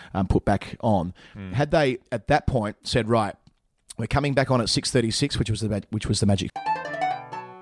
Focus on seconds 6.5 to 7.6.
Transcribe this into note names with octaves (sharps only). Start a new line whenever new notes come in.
G5
E2 A5
C5
D3 D5
E5
F#5
B2 G5
F#3 A5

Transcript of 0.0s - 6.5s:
um, put back on. Had they at that point said, right, we're coming back on at six thirty six, which was the which was the magic